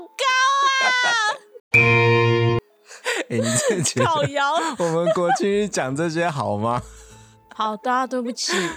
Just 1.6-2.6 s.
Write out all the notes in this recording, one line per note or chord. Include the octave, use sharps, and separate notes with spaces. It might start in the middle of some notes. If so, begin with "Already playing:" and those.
A#2 F4 A#4 D7 D#7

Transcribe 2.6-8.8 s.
哎，你这觉我们国庆讲这些好吗？好的，对不起。